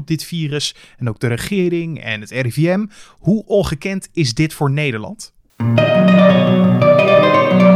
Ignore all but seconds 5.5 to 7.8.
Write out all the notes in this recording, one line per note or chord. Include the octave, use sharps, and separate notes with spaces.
A#2
D#3 D#5
F#3
D#3 D#5
D5
B2 C#5
F#3
B2
D#3 D5
G3 D#5
D5
D#3
C5
B2 C#5
F#3
D5